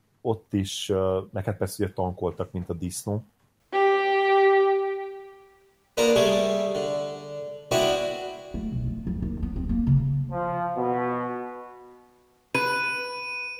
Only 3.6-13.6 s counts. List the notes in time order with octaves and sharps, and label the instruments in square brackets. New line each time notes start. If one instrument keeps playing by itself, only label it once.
[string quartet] G4
[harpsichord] A#3 B3 D4 F4 A#4
G3 A3 G#4 A4
D3
B3 C4 D4 E4 F#4
[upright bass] A3
B1
F3
F2
D#2
B3
C4
A#3
C#3
[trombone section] F3
B2
[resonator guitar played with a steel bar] B4 [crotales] D#7